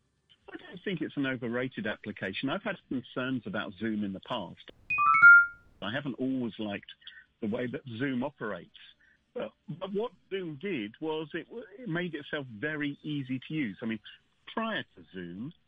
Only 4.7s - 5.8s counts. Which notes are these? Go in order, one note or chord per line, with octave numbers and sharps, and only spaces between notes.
D#7
D6
E6
C#7
F6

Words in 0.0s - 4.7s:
I don't think it's an overrated application. I've had concerns about Zoom in the past.